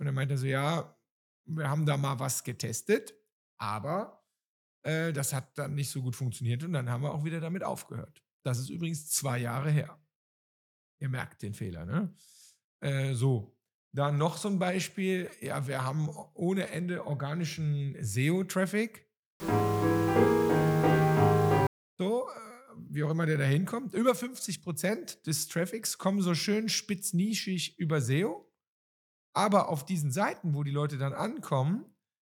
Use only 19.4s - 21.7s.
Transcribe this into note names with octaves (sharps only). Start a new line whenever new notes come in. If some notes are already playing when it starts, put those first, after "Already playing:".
Already playing: E3 G3
G#2
E3
G4
A#3 G#4
D#3
D#3 G4
G#2
C#3 G4